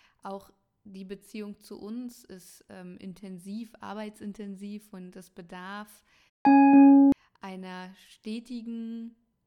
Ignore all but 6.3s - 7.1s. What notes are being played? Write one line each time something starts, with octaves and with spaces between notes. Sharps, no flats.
C#4 G#5
C#4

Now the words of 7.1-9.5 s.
einer stetigen